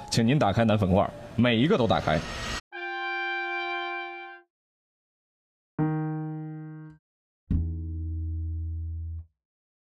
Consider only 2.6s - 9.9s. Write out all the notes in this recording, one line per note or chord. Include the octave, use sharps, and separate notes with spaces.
F4 G5
D#3
E2 D#4